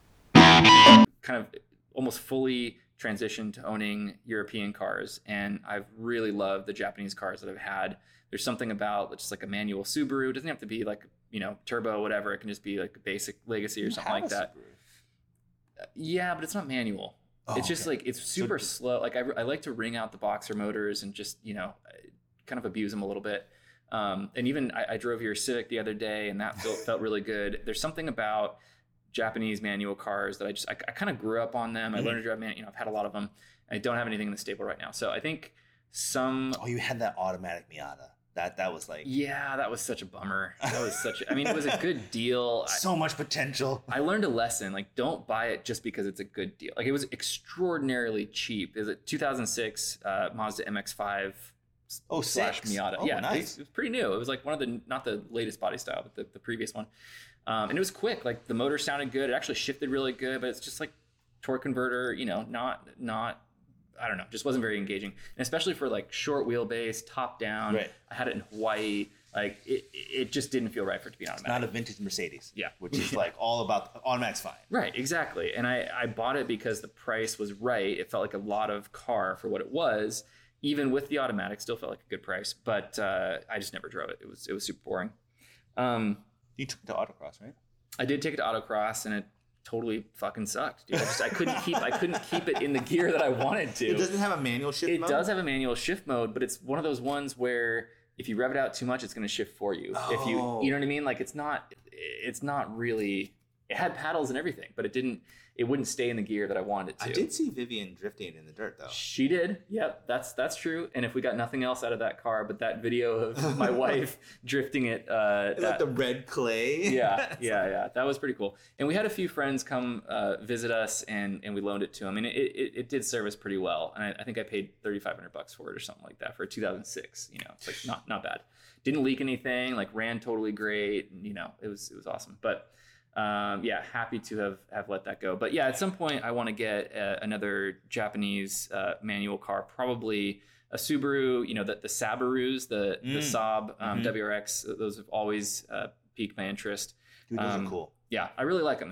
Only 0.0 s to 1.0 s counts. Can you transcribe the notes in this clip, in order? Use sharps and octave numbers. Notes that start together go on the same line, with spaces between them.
E2 B3 E4 A#5
A2 B5
A3 C4 D5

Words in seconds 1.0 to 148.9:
kind of almost fully transitioned to owning European cars, and I've really loved the Japanese cars that I've had. There's something about just like a manual Subaru. It doesn't have to be like you know turbo, whatever. It can just be like a basic Legacy or You something like that. Subaru. Yeah, but it's not manual. Oh, it's just okay. like it's super slow. Like I, I like to ring out the boxer motors and just you know kind of abuse them a little bit. Um, and even I, I drove your Civic the other day, and that felt felt really good. There's something about Japanese manual cars that I just I, I kind of grew up on them. I Mhm. learned to drive man. You know, I've had a lot of them. I don't have anything in the stable right now, so I think some. Oh, you had that automatic Miata. That that was like Yeah, that was such a bummer. That was such. A, I mean, it was a good deal. I, so much potential. I learned a lesson. Like, don't buy it just because it's a good deal. Like, it was extraordinarily cheap. Is it 2006 uh, Mazda MX-5 Oh, slash six. Miata? Oh, yeah, it was, nice. it was pretty new. It was like one of the not the latest body style, but the, the previous one. Um, and it was quick. Like the motor sounded good. It actually shifted really good. But it's just like torque converter. You know, not not. I don't know. Just wasn't very engaging, and especially for like short wheelbase, top down. Right. I had it in Hawaii. Like it, it just didn't feel right for it to be automatic. Not a vintage Mercedes. Yeah. Which is like all about automatic's fine. Right, exactly. And I, I bought it because the price was right. It felt like a lot of car for what it was. Even with the automatic, still felt like a good price. But uh, I just never drove it. It was it was super boring. Um, You took it to autocross, right? I did take it to autocross, and it totally fucking sucked, dude. I just I couldn't keep I couldn't keep it in the gear that I wanted to. It doesn't have a manual shift It mode? does have a manual shift mode, but it's one of those ones where if you rev it out too much, it's going to shift for you. If you, Oh. you know what I mean? Like it's not, it's not really it had paddles and everything, but it didn't. It wouldn't stay in the gear that I wanted it to. I did see Vivian drifting in the dirt though. She did. Yep, that's that's true. And if we got nothing else out of that car, but that video of my wife drifting it, uh, that, that the red clay? yeah, yeah, yeah, that was pretty cool. And we had a few friends come uh, visit us, and and we loaned it to them. I mean, it, it, it did serve us pretty well, and I, I think I paid thirty five hundred bucks for it or something like that for a two thousand six. You know, it's like not not bad. Didn't leak anything. Like ran totally great. And, you know, it was it was awesome. But um, yeah, happy to have have let that go. But yeah, at some point I want to get uh, another Japanese uh, manual car, probably a Subaru. You know, the the Saabarus, the the Mm. Saab um, Mhm. WRX. Those have always uh, piqued my interest. Dude, those Um, are cool. Yeah, I really like them.